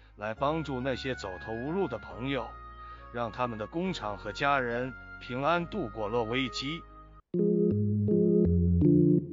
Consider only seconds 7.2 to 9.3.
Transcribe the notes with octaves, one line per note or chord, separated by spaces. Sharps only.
F3
G#3
G#2
F3 G#3
F2
D3 F3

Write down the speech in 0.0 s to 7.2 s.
来帮助那些走投无路的朋友，让他们的工厂和家人平安度过了危机。